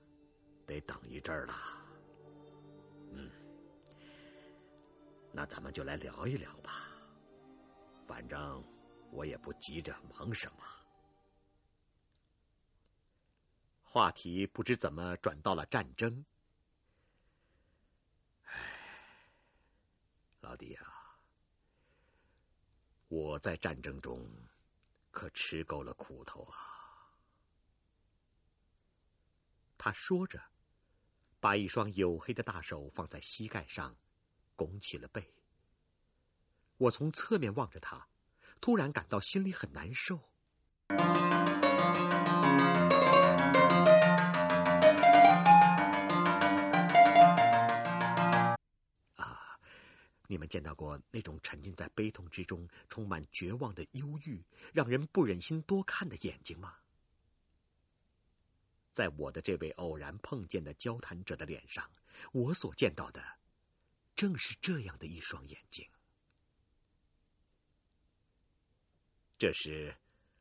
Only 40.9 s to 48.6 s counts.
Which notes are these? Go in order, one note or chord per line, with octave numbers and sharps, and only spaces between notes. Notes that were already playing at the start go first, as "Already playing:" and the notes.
Already playing: G2
F3
F3
G2
G2
G2 C#5
F3
F3
G2
F3
C#3
F3
F2
F2 C#5
F3 C5
C#5
F2
C#3
F2 C5
F3
F3 D#5
F3
F3
F2
F2
F2
G2 D#5
G2
F5
G2 F5
G5
F3
F3 G#5
F3
G2
G2
F3
G2
G2
G2
F3 G5
G2
F5
G2
F5
F3
A#2 F5
A#2
A#2
F3
A#2
F3
A#2